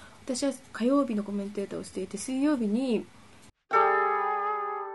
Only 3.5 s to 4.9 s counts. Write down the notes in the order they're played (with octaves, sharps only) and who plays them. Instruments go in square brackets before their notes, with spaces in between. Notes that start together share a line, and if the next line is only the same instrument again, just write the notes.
[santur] G3 A4 G5 [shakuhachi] G#4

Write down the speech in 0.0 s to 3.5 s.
私は火曜日のコメンテーターをしていて水曜日に、